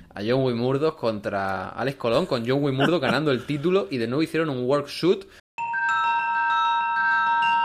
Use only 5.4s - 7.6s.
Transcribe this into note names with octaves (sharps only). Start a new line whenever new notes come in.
A#5 E7
G6
E6 E7
A#5
A#5
G6
E6
A#5
A#5
G6
E6
A#5
A#5 F7